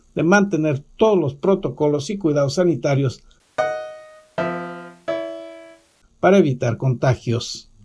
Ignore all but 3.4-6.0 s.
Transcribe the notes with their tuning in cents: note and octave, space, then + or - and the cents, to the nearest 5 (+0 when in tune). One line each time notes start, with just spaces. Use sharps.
D#5 +0 F#5 +0
F3 +0 C4 -40 E5 -5
E4 +0 C#5 +40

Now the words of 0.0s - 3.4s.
de mantener todos los protocolos y cuidados sanitarios